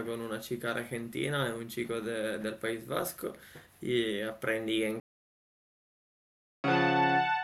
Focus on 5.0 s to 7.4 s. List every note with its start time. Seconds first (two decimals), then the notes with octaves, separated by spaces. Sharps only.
6.64 C#3 F3 F#5 A5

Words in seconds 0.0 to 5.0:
con una chica argentina y un chico del País Vasco y aprendí en